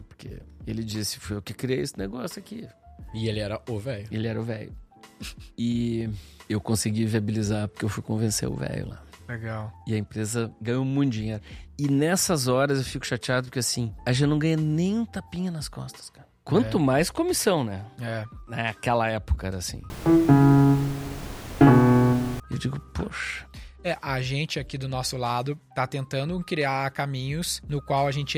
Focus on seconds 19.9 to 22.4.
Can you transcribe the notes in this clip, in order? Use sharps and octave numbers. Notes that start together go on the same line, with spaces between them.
E3
C#3
C#3
B2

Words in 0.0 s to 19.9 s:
Porque ele disse: Foi eu que criei esse negócio aqui. E ele era o velho. Ele era o velho. E eu consegui viabilizar porque eu fui convencer o velho lá. Legal. E a empresa ganhou muito dinheiro. E nessas horas eu fico chateado porque assim, a gente não ganha nem um tapinha nas costas, cara. Quanto mais comissão, né? É. Naquela época era assim.